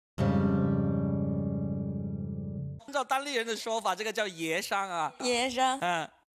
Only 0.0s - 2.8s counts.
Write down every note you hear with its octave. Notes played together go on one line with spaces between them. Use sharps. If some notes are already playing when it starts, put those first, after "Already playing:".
F2 G#2 C#3 G3